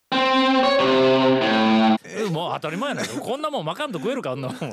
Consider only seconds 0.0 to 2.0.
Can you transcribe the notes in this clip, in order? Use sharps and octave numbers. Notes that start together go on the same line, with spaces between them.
C4
C#5
C3
A2